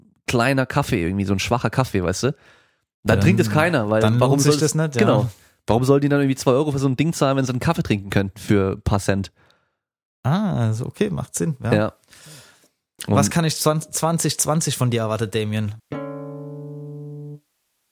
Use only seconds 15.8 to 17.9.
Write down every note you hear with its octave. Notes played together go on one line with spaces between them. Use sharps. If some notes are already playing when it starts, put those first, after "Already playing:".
D3 C#4